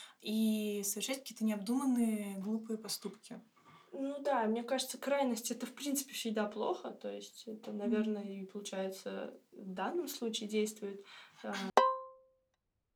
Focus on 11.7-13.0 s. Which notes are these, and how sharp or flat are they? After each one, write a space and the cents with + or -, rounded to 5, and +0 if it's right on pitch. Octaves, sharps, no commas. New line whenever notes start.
C5 +0 B5 +0